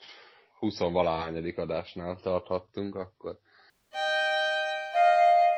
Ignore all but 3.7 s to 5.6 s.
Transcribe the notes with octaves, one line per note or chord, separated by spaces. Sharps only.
D#5 G5
D#5 F5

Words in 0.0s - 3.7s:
20 valahányadik adásnál tarthattunk, akkor